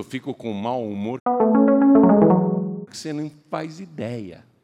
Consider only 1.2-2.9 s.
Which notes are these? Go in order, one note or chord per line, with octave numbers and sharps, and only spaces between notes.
B3
A3
C#4
C#4
C#4
A3
F#3
G#3
E3
F#3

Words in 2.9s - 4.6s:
que você não faz ideia.